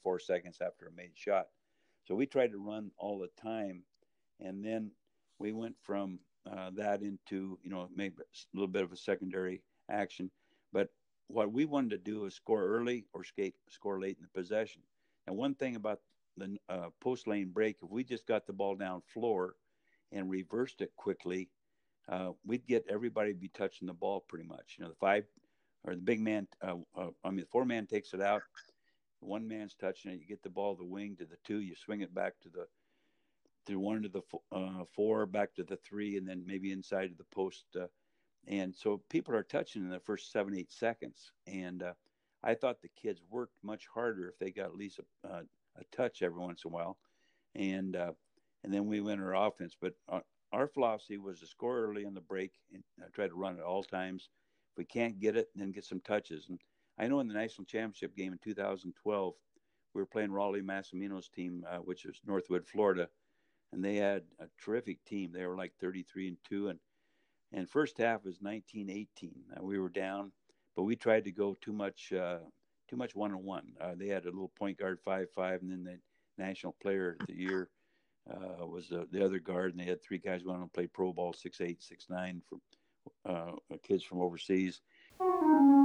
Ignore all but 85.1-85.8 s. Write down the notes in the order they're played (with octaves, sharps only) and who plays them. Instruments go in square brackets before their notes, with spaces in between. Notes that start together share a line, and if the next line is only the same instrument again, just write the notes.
[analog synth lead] F#4
F4
D#4
C#4
C#4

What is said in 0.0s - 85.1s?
four seconds after a made shot. So we tried to run all the time, and then we went from uh, that into you know maybe a little bit of a secondary action. But what we wanted to do is score early or skate, score late in the possession. And one thing about the uh, post lane break, if we just got the ball down floor and reversed it quickly, uh, we'd get everybody be touching the ball pretty much. You know, the five or the big man, uh, uh, I mean, the four man takes it out, one man's touching it. You get the ball the wing to the two, you swing it back to the through one to the uh, four, back to the three, and then maybe inside of the post. Uh, and so people are touching in the first seven, eight seconds. And uh, I thought the kids worked much harder if they got at least a, uh, a touch every once in a while. And uh, and then we went our offense. But our, our, philosophy was to score early on the break and try to run at all times. If we can't get it, then get some touches. And I know in the national championship game in 2012, we were playing Rollie Massimino's team, uh, which is Northwood, Florida and they had a terrific team. They were like 33 and two, and and first half was 1918. we were down, but we tried to go too much uh, too much one on one. They had a little point guard five five, and then the national player of the year uh, was the, the other guard, and they had three guys who on to play pro ball, six eight, six nine, from uh, kids from overseas.